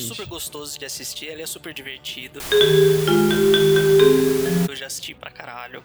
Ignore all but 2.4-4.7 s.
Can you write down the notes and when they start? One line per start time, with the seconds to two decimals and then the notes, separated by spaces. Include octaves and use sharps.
2.52 G#4
2.61 D#3 G4
3.08 G#3 F4
3.31 G4
3.53 D#3 G4
3.76 G4
4.00 C4 G#4
4.46 F3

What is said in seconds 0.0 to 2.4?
super gostoso de assistir. Ele é super divertido.